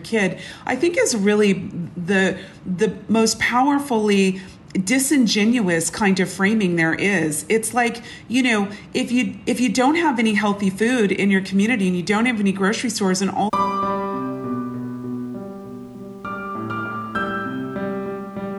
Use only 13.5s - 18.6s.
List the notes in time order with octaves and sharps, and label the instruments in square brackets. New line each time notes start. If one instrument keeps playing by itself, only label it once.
[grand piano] G3 B5 D6
G3
C3
B2
B2
B2
G3
B2
G3
G3 D6 F6
A2
D6 F6
A2
G3 E6 G6
C3
G3
G3
G3